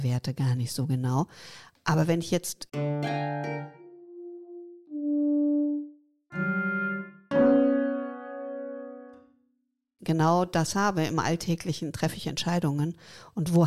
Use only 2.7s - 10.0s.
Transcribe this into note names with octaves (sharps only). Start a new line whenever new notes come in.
D3
F5 G5 G#5 A#5
A#4
F4
D4
D#3 F#3 G3 F4
B3 C#4